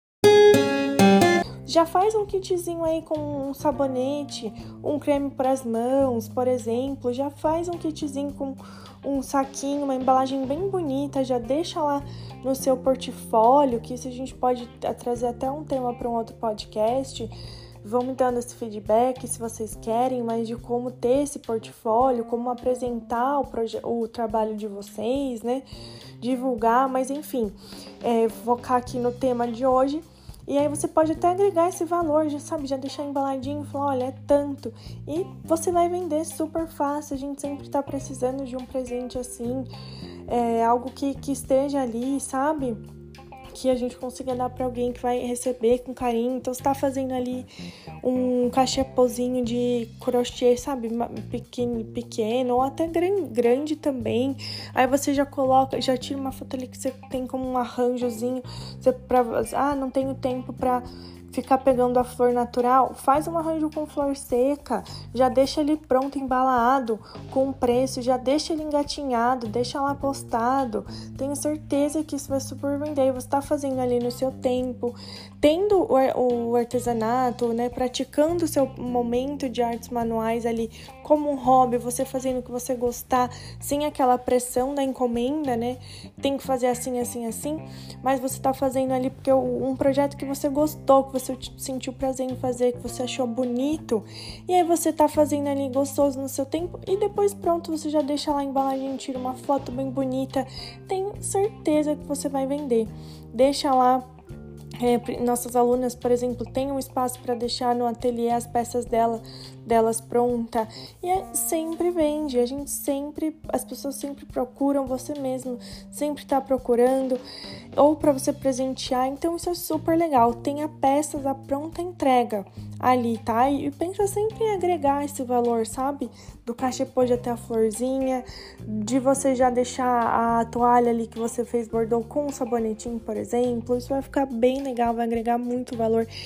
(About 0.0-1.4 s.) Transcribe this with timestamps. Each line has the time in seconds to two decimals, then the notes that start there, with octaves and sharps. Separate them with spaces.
0.24 G#4
0.54 C#4
0.99 G3
1.21 F4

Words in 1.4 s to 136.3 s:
Já faz um kitzinho aí com um sabonete, um creme para as mãos, por exemplo. Já faz um kitzinho com um saquinho, uma embalagem bem bonita. Já deixa lá no seu portfólio, que isso a gente pode trazer até um tema para um outro podcast Vão me dando esse feedback se vocês querem, mas de como ter esse portfólio, como apresentar o, o trabalho de vocês, né? Divulgar, mas enfim, é, focar aqui no tema de hoje. E aí você pode até agregar esse valor, já sabe, já deixar embaladinho falar, olha, é tanto. E você vai vender super fácil. A gente sempre tá precisando de um presente assim, é, algo que, que esteja ali, sabe? Que a gente consiga dar para alguém que vai receber com carinho. Então, você tá fazendo ali um cachepozinho de crochê, sabe? Pequeno, pequeno ou até grande também. Aí você já coloca, já tira uma foto ali que você tem como um arranjozinho. Você pra, ah, não tenho tempo para ficar pegando a flor natural, faz um arranjo com flor seca, já deixa ele pronto, embalado, com preço, já deixa ele engatinhado, deixa lá postado. Tenho certeza que isso vai super vender. Você está fazendo ali no seu tempo, tendo o artesanato, né, praticando o seu momento de artes manuais ali como um hobby, você fazendo o que você gostar, sem aquela pressão da encomenda, né? Tem que fazer assim, assim, assim, mas você está fazendo ali porque um projeto que você gostou, que você sentiu prazer em fazer, que você achou bonito, e aí você está fazendo ali gostoso no seu tempo e depois pronto, você já deixa lá a embalagem, tira uma foto bem bonita, tenho certeza que você vai vender. Deixa lá é, nossas alunas, por exemplo, têm um espaço para deixar no ateliê as peças dela, delas pronta e é, sempre vende. A gente sempre, as pessoas sempre procuram você mesmo, sempre está procurando ou para você presentear. Então isso é super legal. Tenha peças à pronta entrega ali, tá? E pensa sempre em agregar esse valor, sabe? Do cachepô de até a florzinha, de você já deixar a toalha ali que você fez bordou com um sabonetinho, por exemplo. Isso vai ficar bem legal, vai agregar muito valor